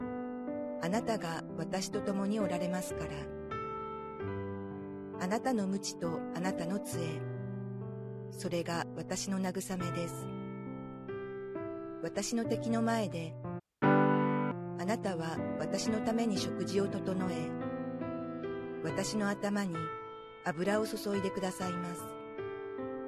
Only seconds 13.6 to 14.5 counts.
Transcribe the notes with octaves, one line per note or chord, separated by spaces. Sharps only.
D3 G3 B3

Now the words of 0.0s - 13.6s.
あなたが私と共におられますから、あなたの無知とあなたの杖、それが私の慰めです。私の敵の前で、